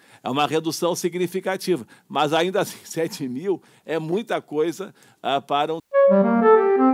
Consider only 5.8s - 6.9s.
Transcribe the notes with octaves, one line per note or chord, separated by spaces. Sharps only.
C#5
G3
A#3
A4
G4
C4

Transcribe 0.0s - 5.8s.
é uma redução significativa, mas ainda assim 7 mil é muita coisa uh, para um